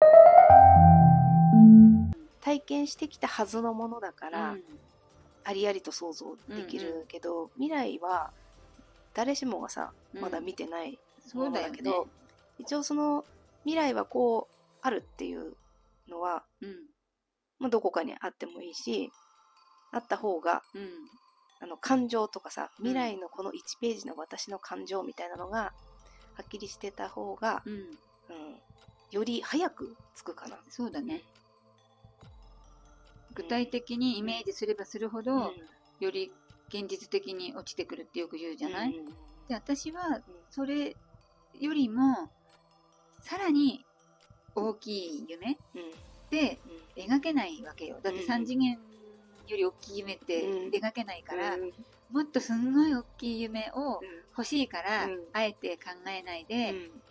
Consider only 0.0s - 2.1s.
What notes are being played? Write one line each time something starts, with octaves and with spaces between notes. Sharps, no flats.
D#5
E5
F5
F#5
F2 G5
E3
C3
E3
A3
F2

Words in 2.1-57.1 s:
体験してきたはずのものだから、うん。ありありと想像できるけど、未来は誰しもがさ、うん。まだ見てないものそうだけど、一応その未来はこうあるっていうのは、うん。まあ、どこかにあってもいいし、あった方が、うん。あの、感情とかさ、未来のこの1ページの私の感情みたいなのが、はっきりしてた方が、うん。うん、より早くつくかな。そうだね。具体的にイメージすればするほど、うんより現実的に落ちてくるってよく言うじゃない、うんで、私はうんそれよりも、さらに大きい夢？うん。って描けないわけよ。だってうん。3次元 より大きい夢ってうん。描けないから、うん。もっとすんごい大きい夢を欲しいから、うん。あえて考えないで、